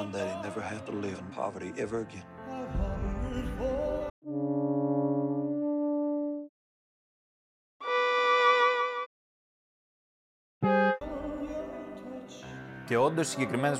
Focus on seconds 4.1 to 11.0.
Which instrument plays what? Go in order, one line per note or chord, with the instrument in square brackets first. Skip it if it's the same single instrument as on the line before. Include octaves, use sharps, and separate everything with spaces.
[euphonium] C#3 [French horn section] D4
[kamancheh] B4 D6
[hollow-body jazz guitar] G3 [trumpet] G#4 [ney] C5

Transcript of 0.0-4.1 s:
and daddy never have to live in poverty ever again.